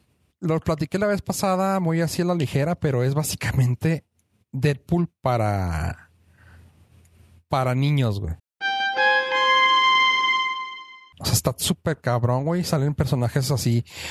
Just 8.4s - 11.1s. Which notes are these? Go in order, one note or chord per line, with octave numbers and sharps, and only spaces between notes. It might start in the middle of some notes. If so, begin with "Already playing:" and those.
G5
C5 G#5
C6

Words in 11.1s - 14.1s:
O sea, está súper cabrón, güey. Salen personajes así